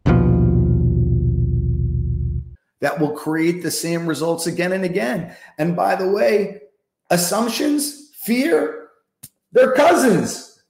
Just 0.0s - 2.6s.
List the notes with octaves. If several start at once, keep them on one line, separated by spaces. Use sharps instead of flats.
A#1 D#2 B2 F3